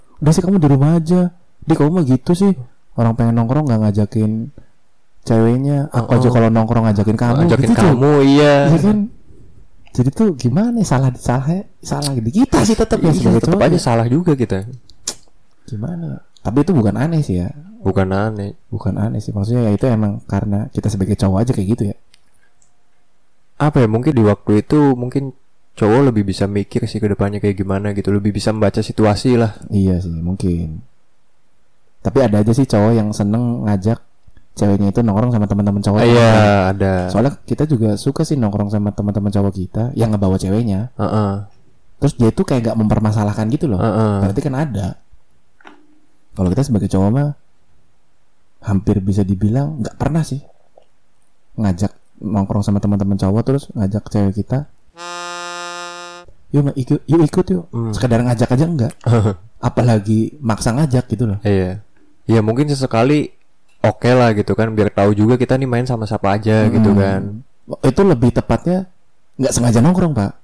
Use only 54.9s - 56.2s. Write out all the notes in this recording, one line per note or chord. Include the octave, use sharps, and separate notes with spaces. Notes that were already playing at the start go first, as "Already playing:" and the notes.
F3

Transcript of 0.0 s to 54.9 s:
udah sih kamu di rumah aja di kamu mah gitu sih orang pengen nongkrong nggak ngajakin ceweknya aku aja Oh. kalau nongkrong ngajakin kamu ngajakin gitu tuh. kamu, iya. Iya kan jadi tuh gimana ya, salah salah salah di kita sih tetap ya Iya, tetap aja ya. salah juga kita. Gimana ya? tapi itu bukan aneh sih ya Bukan aneh. bukan aneh sih maksudnya ya itu emang karena kita sebagai cowok aja kayak gitu ya Apa ya? Mungkin di waktu itu mungkin cowok lebih bisa mikir sih ke depannya kayak gimana gitu, lebih bisa membaca situasi lah. iya sih mungkin tapi ada aja sih cowok yang seneng ngajak ceweknya itu nongkrong sama teman-teman cowok Ah, Iya, ada. Soalnya kita juga suka sih nongkrong sama teman-teman cowok kita yang ngebawa ceweknya. Heeh. Terus dia itu kayak gak mempermasalahkan gitu loh. Heeh. Berarti kan ada. Kalau kita sebagai cowok mah hampir bisa dibilang nggak pernah sih ngajak nongkrong sama teman-teman cowok terus ngajak cewek kita,